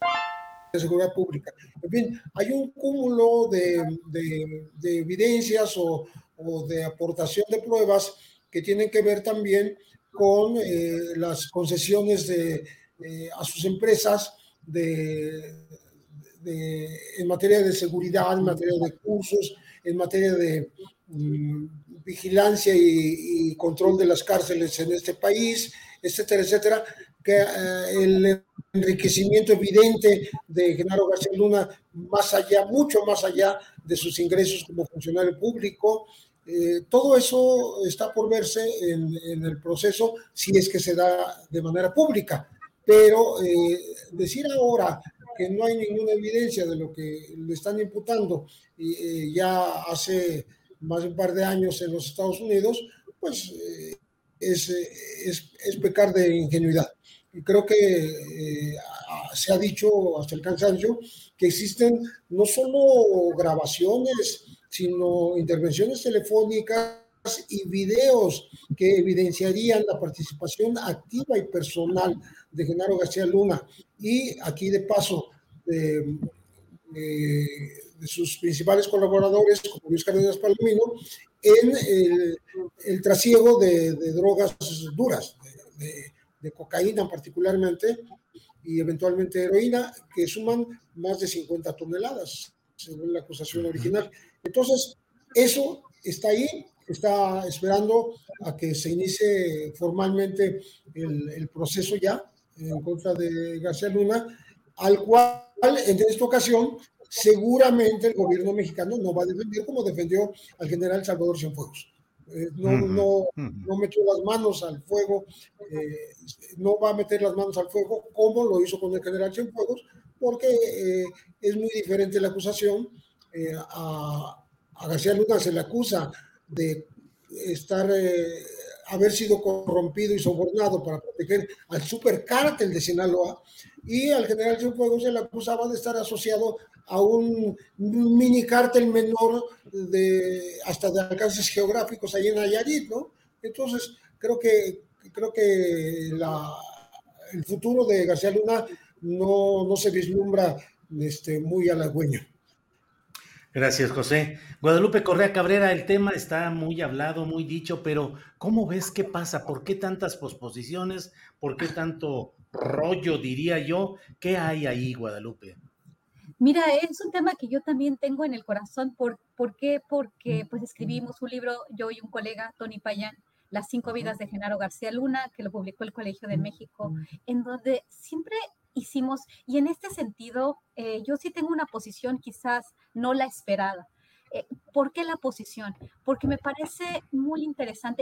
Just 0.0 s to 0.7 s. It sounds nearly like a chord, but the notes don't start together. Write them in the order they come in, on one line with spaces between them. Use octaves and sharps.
F5 C6 D6 E6 A5